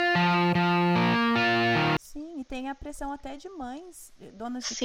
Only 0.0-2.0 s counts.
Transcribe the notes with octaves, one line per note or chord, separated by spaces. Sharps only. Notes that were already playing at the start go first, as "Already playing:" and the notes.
Already playing: F4
F3
F3
A#3
F4
D#3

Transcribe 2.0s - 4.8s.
Sim, e tem a pressão até de mães, donas de Sim.